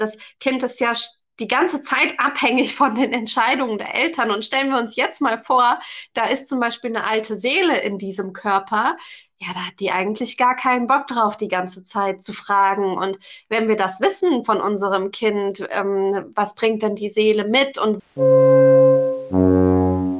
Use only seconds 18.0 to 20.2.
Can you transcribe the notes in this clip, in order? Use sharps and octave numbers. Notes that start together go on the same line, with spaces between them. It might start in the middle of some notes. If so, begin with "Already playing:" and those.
C#3 C5
F#2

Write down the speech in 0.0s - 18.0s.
Das Kind ist ja die ganze Zeit abhängig von den Entscheidungen der Eltern. Und stellen wir uns jetzt mal vor, da ist zum Beispiel eine alte Seele in diesem Körper. Ja, da hat die eigentlich gar keinen Bock drauf, die ganze Zeit zu fragen. Und wenn wir das wissen von unserem Kind, ähm, was bringt denn die Seele mit und